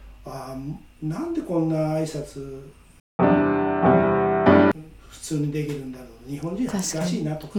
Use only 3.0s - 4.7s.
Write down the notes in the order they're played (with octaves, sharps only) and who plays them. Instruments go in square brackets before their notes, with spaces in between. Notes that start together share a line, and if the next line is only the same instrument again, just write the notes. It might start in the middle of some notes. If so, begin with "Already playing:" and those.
[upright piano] E2 C3 G3 D4
E2 C3 G3
A2 G3 D4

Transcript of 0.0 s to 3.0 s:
あーなんでこんな挨拶